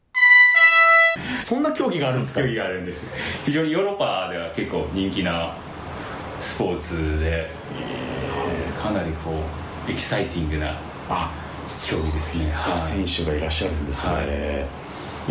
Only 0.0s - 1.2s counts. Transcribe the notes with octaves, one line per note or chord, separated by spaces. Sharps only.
B5
E5